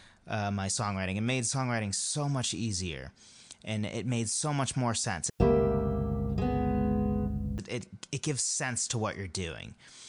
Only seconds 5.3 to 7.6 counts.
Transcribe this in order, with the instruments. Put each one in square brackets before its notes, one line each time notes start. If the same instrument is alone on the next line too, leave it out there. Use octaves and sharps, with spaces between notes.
[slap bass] G1 C#2 C3 [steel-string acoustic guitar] A#3 G4 E5
[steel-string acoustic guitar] G#3 B3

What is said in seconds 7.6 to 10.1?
It, it it gives sense to what you're doing.